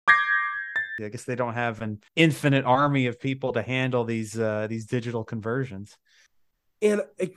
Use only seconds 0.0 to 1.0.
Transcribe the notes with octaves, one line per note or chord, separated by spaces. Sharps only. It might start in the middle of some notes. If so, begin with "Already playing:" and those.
D6 G6 G#6 A#6 C7
A6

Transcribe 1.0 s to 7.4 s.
I guess they don't have an infinite army of people to handle these uh, these digital conversions. And